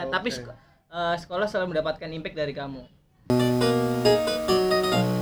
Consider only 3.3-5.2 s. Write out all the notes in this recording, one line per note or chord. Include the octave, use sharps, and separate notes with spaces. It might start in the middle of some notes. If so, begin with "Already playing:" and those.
Already playing: B2
D5
A#3 B4
D#4 G#4
B4
F#3 D5
D#5
D#5
B1 F5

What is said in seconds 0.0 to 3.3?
Oke. Tapi eh, sekolah selalu mendapatkan impact dari kamu.